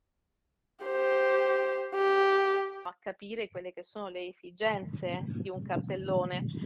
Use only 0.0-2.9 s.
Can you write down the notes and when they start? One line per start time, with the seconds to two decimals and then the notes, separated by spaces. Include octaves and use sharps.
0.85 G4 C5
1.95 G4